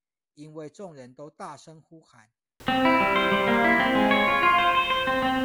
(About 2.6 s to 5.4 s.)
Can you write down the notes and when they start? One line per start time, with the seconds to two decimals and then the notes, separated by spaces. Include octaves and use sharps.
2.68 C4
2.85 E4
3.00 G3
3.16 C5
3.32 G3
3.47 A#3
3.64 E4
3.80 C4
3.95 G#3
4.11 C#5
4.27 F4
4.43 F4
4.58 C5
4.75 C5
4.90 C5
5.07 C4
5.22 C4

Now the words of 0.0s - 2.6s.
因为众人都大声呼喊，